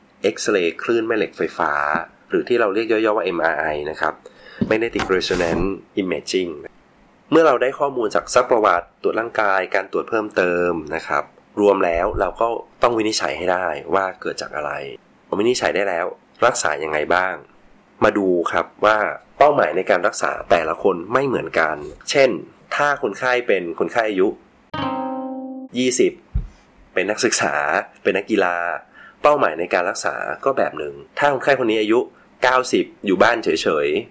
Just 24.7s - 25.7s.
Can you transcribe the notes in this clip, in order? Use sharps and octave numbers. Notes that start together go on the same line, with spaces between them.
C4 C#4 D#4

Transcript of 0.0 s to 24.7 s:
เอ็กซเรย์คลื่นแม่เหล็กไฟฟ้า หรือที่เราเรียกย่อๆว่า MRI นะครับ Magnetic Resonance Imaging เมื่อเราได้ข้อมูลจากซักประวัติตรวจร่างกาย การตรวจเพิ่มเติมนะครับรวมแล้วเราก็ต้องวินิจฉัยให้ได้ว่าเกิดจากอะไรพอวินิจฉัยได้แล้วรักษายังไงบ้างมาดูครับว่าเป้าหมายในการรักษาแต่ละคนไม่เหมือนกันเช่นถ้าคนไข้เป็นคนไข้อายุ